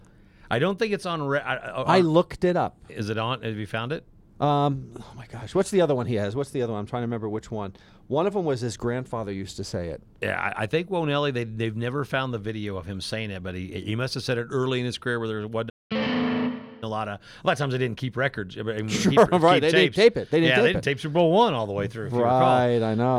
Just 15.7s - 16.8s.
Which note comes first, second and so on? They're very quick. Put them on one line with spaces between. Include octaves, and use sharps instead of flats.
A3 C5 D4 A4 B3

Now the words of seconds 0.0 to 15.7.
I don't think it's on. Re- I, I, I, looked it up. Is it on? Have you found it? Um, oh my gosh, what's the other one he has? What's the other one? I'm trying to remember which one. One of them was his grandfather used to say it. Yeah, I, I think Whoa Nelly, they, they've never found the video of him saying it, but he he must have said it early in his career where there wasn't